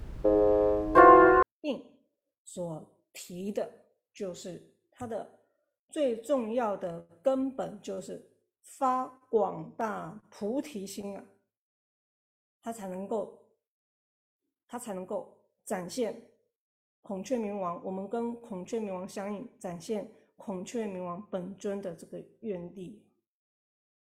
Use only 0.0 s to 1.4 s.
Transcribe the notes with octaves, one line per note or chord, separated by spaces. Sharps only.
G#2
E3 F4 F#4 C5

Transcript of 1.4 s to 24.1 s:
印所。提的就是他的最重要的根本，就是发广大菩提心啊，他才能够，他才能够展现孔雀明王。我们跟孔雀明王相应，展现孔雀明王本尊的这个愿力